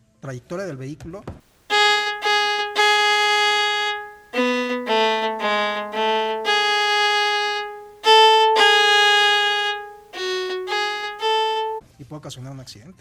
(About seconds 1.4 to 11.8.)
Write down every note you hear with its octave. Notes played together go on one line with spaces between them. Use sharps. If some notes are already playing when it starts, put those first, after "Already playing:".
G#4
G#4
G#4
B3
A3
G#3
A3
G#4
A4
G#4
F#4
G#4
A4